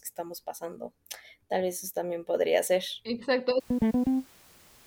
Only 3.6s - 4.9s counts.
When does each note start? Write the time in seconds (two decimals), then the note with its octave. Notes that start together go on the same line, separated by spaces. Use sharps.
3.70 B3
3.82 A3
3.94 B3
4.07 C4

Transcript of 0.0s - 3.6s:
que estamos pasando. Tal vez eso también podría ser. Exacto.